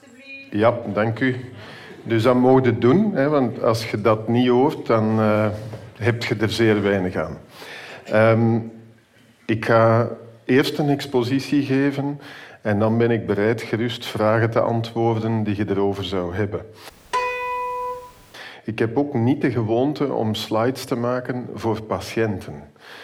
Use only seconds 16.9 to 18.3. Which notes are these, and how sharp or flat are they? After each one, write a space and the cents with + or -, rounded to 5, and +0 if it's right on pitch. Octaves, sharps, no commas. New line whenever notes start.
B4 +10